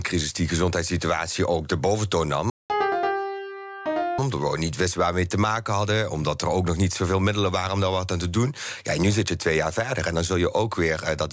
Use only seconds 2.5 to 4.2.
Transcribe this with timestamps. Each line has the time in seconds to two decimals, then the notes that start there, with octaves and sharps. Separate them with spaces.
2.70 G#4
2.80 G4
2.92 F4
3.03 G4
3.86 D#4
3.96 F4